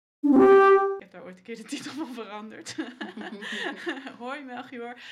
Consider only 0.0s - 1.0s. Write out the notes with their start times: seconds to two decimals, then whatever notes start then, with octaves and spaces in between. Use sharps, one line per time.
0.23 D4
0.31 C4
0.38 G4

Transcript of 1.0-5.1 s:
heb daar ooit een keer de titel van veranderd. Hoi Melchior.